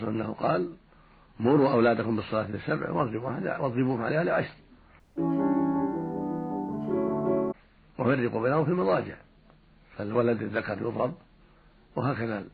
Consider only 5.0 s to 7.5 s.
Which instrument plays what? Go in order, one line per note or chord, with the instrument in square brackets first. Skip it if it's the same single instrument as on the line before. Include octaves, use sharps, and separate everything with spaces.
[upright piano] E3 [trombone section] C#4
[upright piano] G3 D4
E3
G3 D4
[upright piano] E3 [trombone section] B3
[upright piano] G3 D4
E3
G3 D4
[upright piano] D3 [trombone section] A3
[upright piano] F#3 C#4 E4
D3
F#3 C#4 E4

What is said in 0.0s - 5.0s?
عليه وسلم أنه قال مروا أولادكم بالصلاة للسبع واضربوهم عليها لعشر